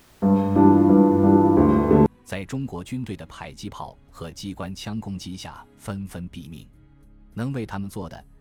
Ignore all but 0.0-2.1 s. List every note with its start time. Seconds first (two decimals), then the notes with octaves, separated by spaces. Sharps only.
0.22 G2
0.55 E3 G3 D4 F4
0.89 G2
1.23 E3 G3 D4 F4
1.57 D2
1.90 D3 A3